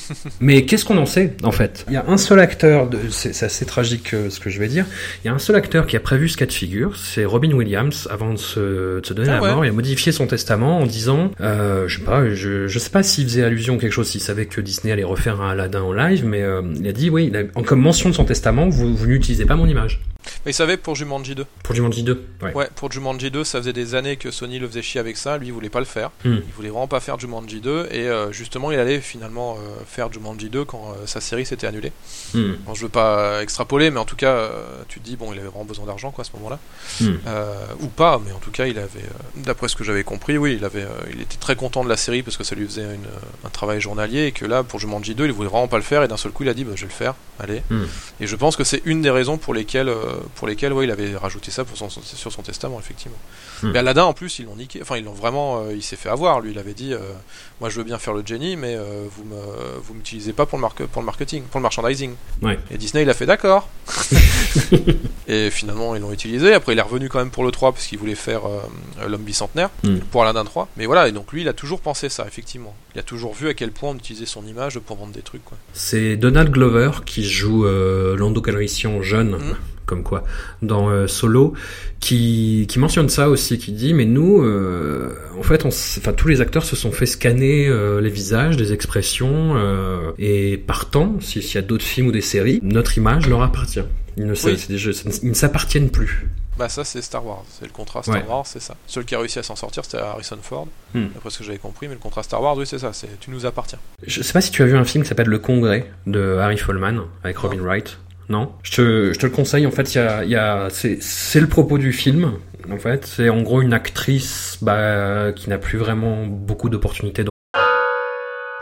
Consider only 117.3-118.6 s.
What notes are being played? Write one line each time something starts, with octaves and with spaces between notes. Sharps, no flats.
B4 C#5 A5 D#6 F6 G6